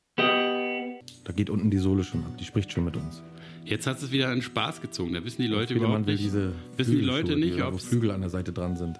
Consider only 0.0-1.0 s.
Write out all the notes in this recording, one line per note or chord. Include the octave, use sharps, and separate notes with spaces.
B3 G4 D#5